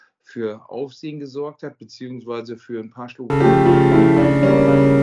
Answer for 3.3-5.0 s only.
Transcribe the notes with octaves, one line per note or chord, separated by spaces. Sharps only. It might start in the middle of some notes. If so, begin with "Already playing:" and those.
Already playing: C#3 A4
F3 A3 G4
C#3 F4
F3 A3 E4
C#3 D4
G3 A#3 C#4
C#3